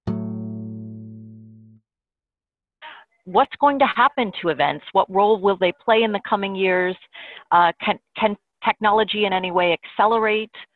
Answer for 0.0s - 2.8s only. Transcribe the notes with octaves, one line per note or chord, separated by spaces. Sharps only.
A2 F#3 A3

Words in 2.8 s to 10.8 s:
What's going to happen to events? What role will they play in the coming years? Uh, can can technology in any way accelerate